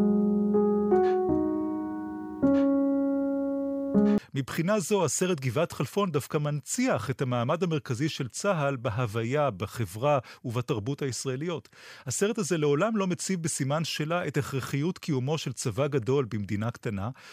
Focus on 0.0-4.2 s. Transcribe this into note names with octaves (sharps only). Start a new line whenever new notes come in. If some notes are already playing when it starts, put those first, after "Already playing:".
Already playing: F#3 G#3
G#4
F#4
D#4
C#4
G#3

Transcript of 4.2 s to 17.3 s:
מבחינה זו, הסרט גבעת חלפון דווקא מנציח את המעמד המרכזי של צה"ל בהוויה, בחברה ובתרבות הישראליות. הסרט הזה לעולם לא מציב בסימן שאלה את הכרחיות קיומו של צבא גדול במדינה קטנה,